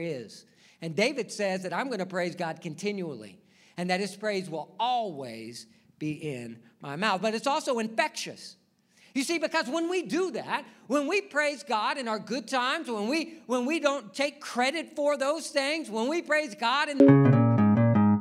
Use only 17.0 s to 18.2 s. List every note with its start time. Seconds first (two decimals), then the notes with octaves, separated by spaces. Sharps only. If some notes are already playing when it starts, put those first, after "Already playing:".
Already playing: C#4 G#4 C#5
17.08 C#3
17.25 B2
17.33 A#2
17.58 G#2
17.77 A#2
17.95 G#2